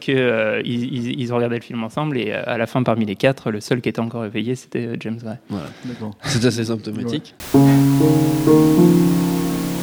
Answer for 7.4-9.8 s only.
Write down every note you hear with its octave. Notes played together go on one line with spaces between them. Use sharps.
C#3
D#3
D#3
F3